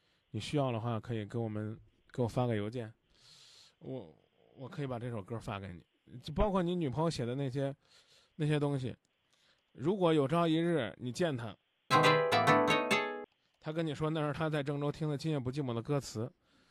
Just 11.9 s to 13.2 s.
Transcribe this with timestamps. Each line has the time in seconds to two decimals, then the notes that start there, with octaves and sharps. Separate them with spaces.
11.91 B2 D#3 G#3 C4 E5 G#5
12.03 G4 G#4 B4 C5 D5 E5
12.32 A2 E3 A#3 B3 D5 E5
12.47 A3 B3 D4 E4
12.68 A3 D#4 C#5 D#5
12.91 G#4 A4 C#5 A5